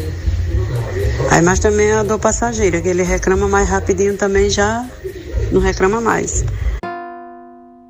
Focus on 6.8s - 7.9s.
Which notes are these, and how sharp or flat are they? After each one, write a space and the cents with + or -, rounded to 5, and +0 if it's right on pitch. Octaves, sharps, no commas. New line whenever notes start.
B3 +20 F4 +0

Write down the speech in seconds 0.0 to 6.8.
Aí, mas também a dor passageira, que ele reclama mais rapidinho também já não reclama mais.